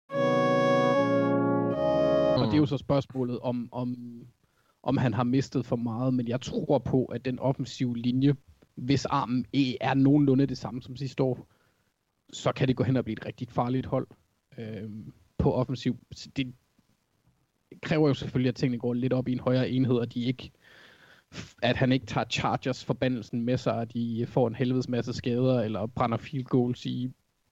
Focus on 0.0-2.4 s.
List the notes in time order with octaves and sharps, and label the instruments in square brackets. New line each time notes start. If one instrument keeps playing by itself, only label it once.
[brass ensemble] C3 D#3 F#3 B3 [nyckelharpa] C#5
[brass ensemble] A#2 F3 G#3 C#4
[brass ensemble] D#2 C#3 E3 G#3 C#4 [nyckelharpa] D#5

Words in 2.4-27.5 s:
Og det er jo så spørgsmålet om, om, om han har mistet for meget, men jeg tror på, at den offensive linje, hvis armen er nogenlunde det samme som sidste år, så kan det gå hen og blive et rigtig farligt hold øh, på offensiv. Det kræver jo selvfølgelig, at tingene går lidt op i en højere enhed, og de ikke at han ikke tager Chargers forbandelsen med sig, og de får en helvedes masse skader, eller brænder field goals i